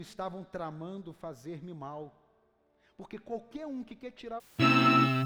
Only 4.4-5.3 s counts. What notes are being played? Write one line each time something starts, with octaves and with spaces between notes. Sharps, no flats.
C3 A#3 C#4 E4 E6